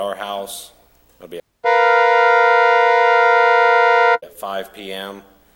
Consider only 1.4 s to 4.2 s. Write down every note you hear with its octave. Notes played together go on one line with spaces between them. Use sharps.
A#4 B4 F5